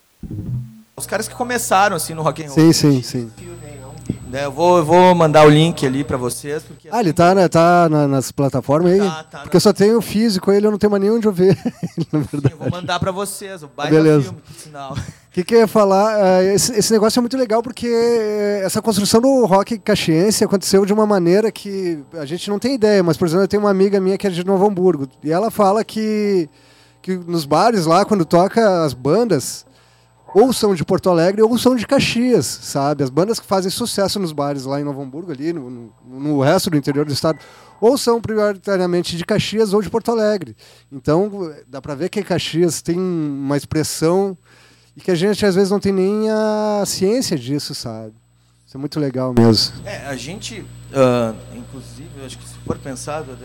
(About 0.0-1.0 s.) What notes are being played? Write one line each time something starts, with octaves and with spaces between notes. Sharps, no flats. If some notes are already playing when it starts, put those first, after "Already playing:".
C4
G#2
F3
B2
A3